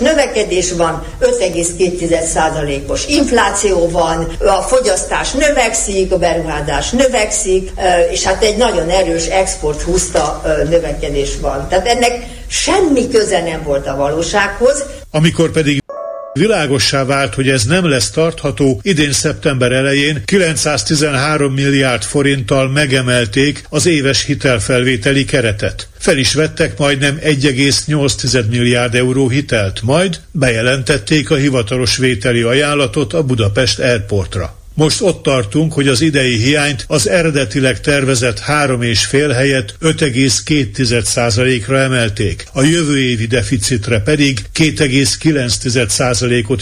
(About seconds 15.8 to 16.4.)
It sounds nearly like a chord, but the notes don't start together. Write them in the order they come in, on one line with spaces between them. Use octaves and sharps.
C#5 D5 E5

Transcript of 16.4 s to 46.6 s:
világossá vált, hogy ez nem lesz tartható, idén szeptember elején 913 milliárd forinttal megemelték az éves hitelfelvételi keretet. Fel is vettek majdnem 1,8 milliárd euró hitelt, majd bejelentették a hivatalos vételi ajánlatot a Budapest Airportra. Most ott tartunk, hogy az idei hiányt az eredetileg tervezett 3,5 helyett 5,2%-ra emelték. A jövő évi deficitre pedig 2,9%-ot